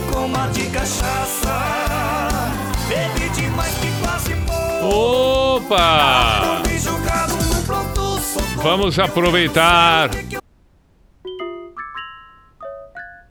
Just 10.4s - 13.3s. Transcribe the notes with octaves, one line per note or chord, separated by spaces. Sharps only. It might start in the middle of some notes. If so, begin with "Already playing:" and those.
F#4 G7
F4 G4 E5 D#6 C7 F#7
D6 E6 G#6 A6 C#7
C6 E6 G#6 A#6 F7 F#7
C#5 E5 D#6
F5 F#6 G#6 A6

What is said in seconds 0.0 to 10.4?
coma de cachaça. Bebe demais que quase. Opa! Vamos aproveitar